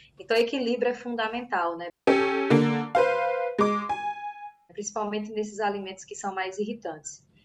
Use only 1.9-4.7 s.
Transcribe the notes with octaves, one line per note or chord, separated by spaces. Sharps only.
C#4 G4 A4
D3 A#3
B4 C5 F5
G#3 D6
G#5